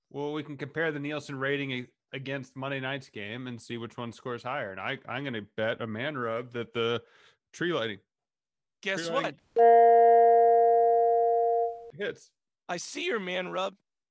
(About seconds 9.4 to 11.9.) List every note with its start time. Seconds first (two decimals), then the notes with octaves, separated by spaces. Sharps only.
9.56 A#4 F5